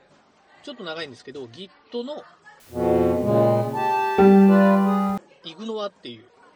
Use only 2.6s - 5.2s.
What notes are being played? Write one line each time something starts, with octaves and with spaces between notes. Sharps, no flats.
F2 B2
A#2 C#3 G#3
G4 A5
G3
F4 B4 D5
G#4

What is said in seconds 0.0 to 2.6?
ちょっと長いんですけど Git の